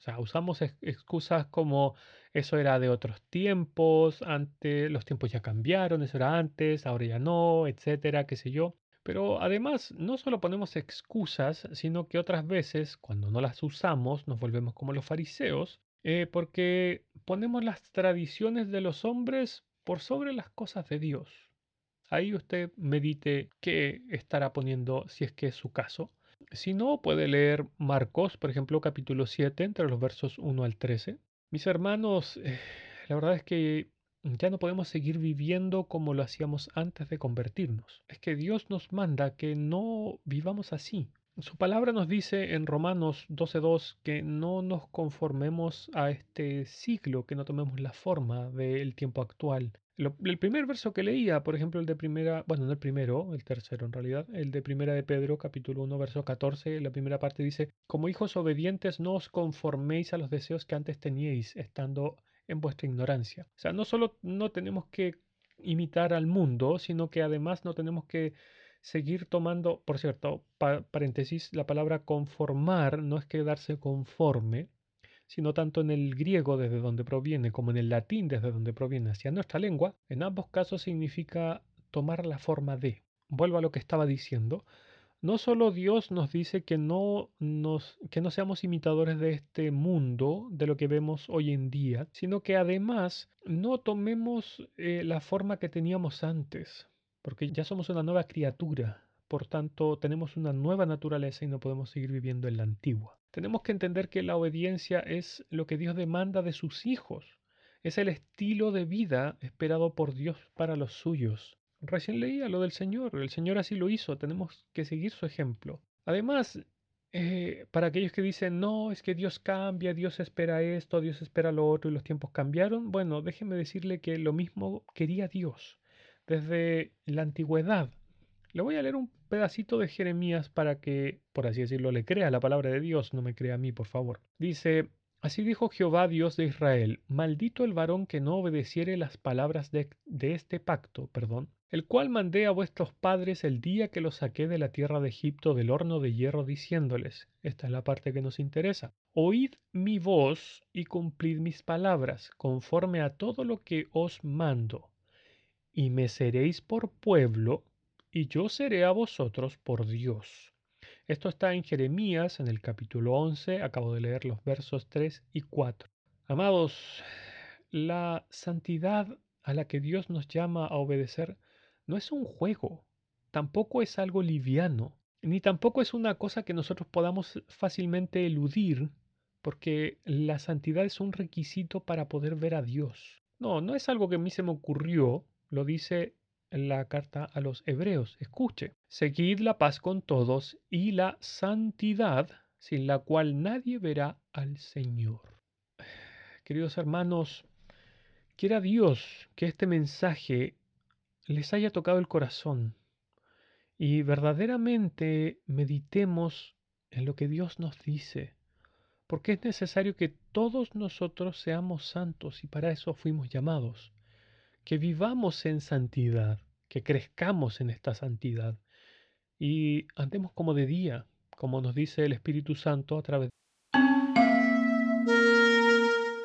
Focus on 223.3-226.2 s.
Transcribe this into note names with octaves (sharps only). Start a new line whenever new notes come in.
C4 C#4 A5
A#3 C4 E5 F5
A#4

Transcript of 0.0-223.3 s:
sea, usamos excusas como eso era de otros tiempos, antes los tiempos ya cambiaron, eso era antes, ahora ya no, etcétera, qué sé yo. Pero además, no solo ponemos excusas, sino que otras veces, cuando no las usamos, nos volvemos como los fariseos, eh, porque ponemos las tradiciones de los hombres por sobre las cosas de Dios. Ahí usted medite qué estará poniendo si es que es su caso. Si no, puede leer Marcos, por ejemplo, capítulo 7, entre los versos 1 al 13. Mis hermanos, eh, la verdad es que ya no podemos seguir viviendo como lo hacíamos antes de convertirnos. Es que Dios nos manda que no vivamos así. Su palabra nos dice en Romanos 12.2 que no nos conformemos a este ciclo, que no tomemos la forma del tiempo actual, el primer verso que leía, por ejemplo, el de primera, bueno, no el primero, el tercero en realidad, el de primera de Pedro, capítulo 1, verso 14, la primera parte dice, como hijos obedientes no os conforméis a los deseos que antes teníais, estando en vuestra ignorancia. O sea, no solo no tenemos que imitar al mundo, sino que además no tenemos que seguir tomando, por cierto, paréntesis, la palabra conformar no es quedarse conforme, sino tanto en el griego desde donde proviene como en el latín desde donde proviene hacia nuestra lengua, en ambos casos significa tomar la forma de. Vuelvo a lo que estaba diciendo. No solo Dios nos dice que no, nos, que no seamos imitadores de este mundo, de lo que vemos hoy en día, sino que además no tomemos eh, la forma que teníamos antes, porque ya somos una nueva criatura, por tanto tenemos una nueva naturaleza y no podemos seguir viviendo en la antigua. Tenemos que entender que la obediencia es lo que Dios demanda de sus hijos. Es el estilo de vida esperado por Dios para los suyos. Recién leía lo del Señor. El Señor así lo hizo. Tenemos que seguir su ejemplo. Además, eh, para aquellos que dicen, no, es que Dios cambia, Dios espera esto, Dios espera lo otro y los tiempos cambiaron, bueno, déjeme decirle que lo mismo quería Dios desde la antigüedad. Le voy a leer un pedacito de Jeremías para que, por así decirlo, le crea la palabra de Dios, no me crea a mí, por favor. Dice, Así dijo Jehová Dios de Israel, maldito el varón que no obedeciere las palabras de, este pacto, perdón, el cual mandé a vuestros padres el día que los saqué de la tierra de Egipto del horno de hierro, diciéndoles, esta es la parte que nos interesa, oíd mi voz y cumplid mis palabras, conforme a todo lo que os mando, y me seréis por pueblo, y yo seré a vosotros por Dios. Esto está en Jeremías, en el capítulo 11, acabo de leer los versos 3 y 4. Amados, la santidad a la que Dios nos llama a obedecer no es un juego, tampoco es algo liviano, ni tampoco es una cosa que nosotros podamos fácilmente eludir, porque la santidad es un requisito para poder ver a Dios. No, no es algo que a mí se me ocurrió, lo dice la carta a los hebreos. Escuche, seguid la paz con todos y la santidad, sin la cual nadie verá al Señor. Queridos hermanos, quiera Dios que este mensaje les haya tocado el corazón y verdaderamente meditemos en lo que Dios nos dice, porque es necesario que todos nosotros seamos santos y para eso fuimos llamados que vivamos en santidad, que crezcamos en esta santidad y andemos como de día, como nos dice el Espíritu Santo a través